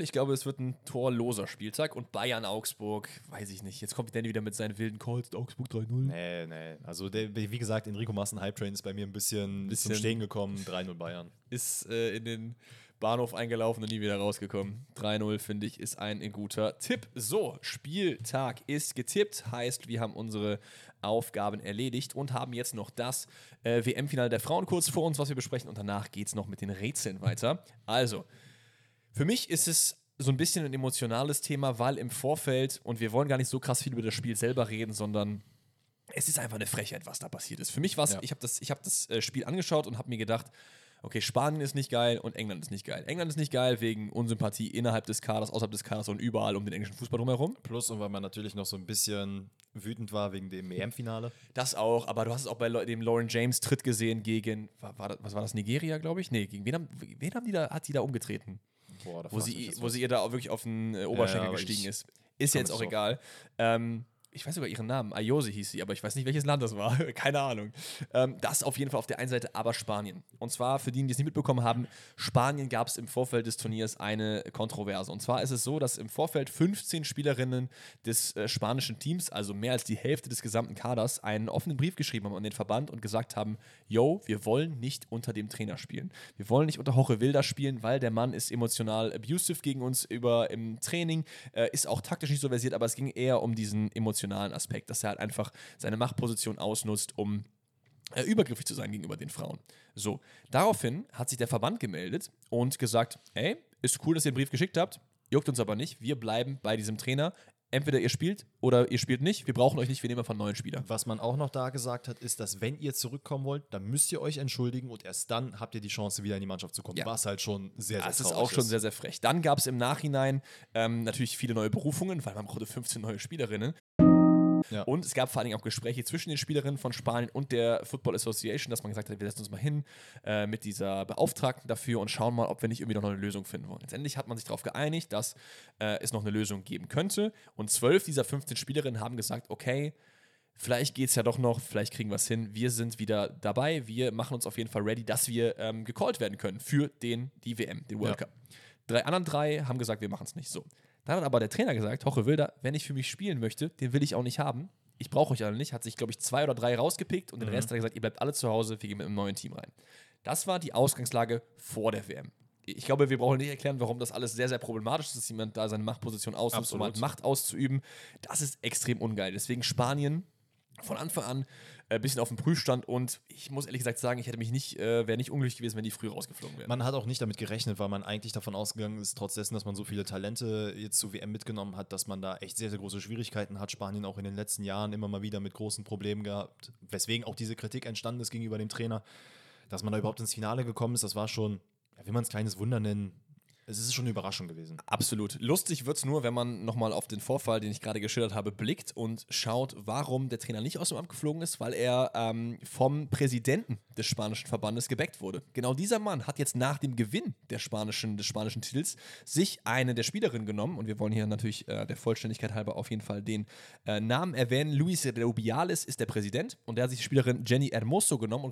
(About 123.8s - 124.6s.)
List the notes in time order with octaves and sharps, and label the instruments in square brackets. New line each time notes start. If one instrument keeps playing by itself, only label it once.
[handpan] F3 C4 D#4 D#5